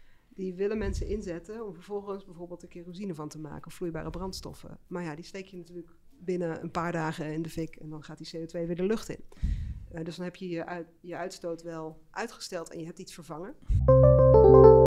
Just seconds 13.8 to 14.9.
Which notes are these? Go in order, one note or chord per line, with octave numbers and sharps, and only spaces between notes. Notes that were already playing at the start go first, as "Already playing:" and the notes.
Already playing: C2
C3 C5
C2 D5
C3 C5
C2 A4
G4
C3
C5
A4